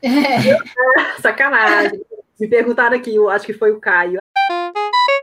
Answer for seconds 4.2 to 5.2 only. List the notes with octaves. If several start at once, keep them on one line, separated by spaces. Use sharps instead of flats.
G5
F4
G#4
B5
C#5